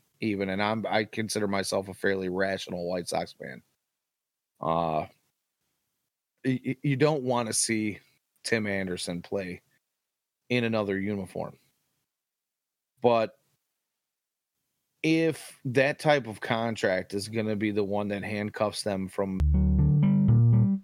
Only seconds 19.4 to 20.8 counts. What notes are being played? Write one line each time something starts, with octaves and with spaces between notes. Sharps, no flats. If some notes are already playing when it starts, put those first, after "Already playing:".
Already playing: D2
F#3
D3
G3
A#2
G3